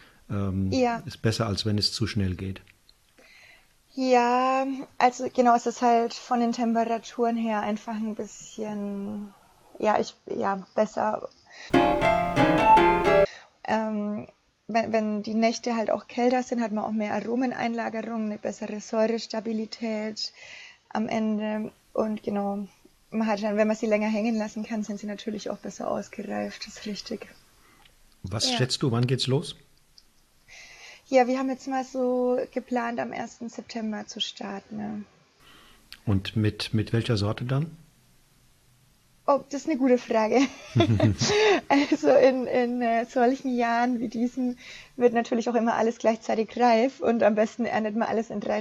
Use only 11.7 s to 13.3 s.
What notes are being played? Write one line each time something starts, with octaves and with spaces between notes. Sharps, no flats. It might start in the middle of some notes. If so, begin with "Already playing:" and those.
D#3 F3 G3 G#3 C#4 F4
F3 E5 F5
D3 E3 F3 C#4 D#4
A3 F#5 A5
F3 G#3 F4 G4
E3 G3 G#4 E5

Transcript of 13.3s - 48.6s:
Ähm, wenn, wenn die Nächte halt auch kälter sind, hat man auch mehr Aromeneinlagerung, eine bessere Säurestabilität am Ende. Und genau, man hat dann, wenn man sie länger hängen lassen kann, sind sie natürlich auch besser ausgereift. Das ist richtig. Was ja. schätzt du, wann geht's los? Ja, wir haben jetzt mal so geplant, am 1. September zu starten. Ja. Und mit, mit welcher Sorte dann? Oh, das ist eine gute Frage. also in, in äh, solchen Jahren wie diesen wird natürlich auch immer alles gleichzeitig reif und am besten erntet man alles in drei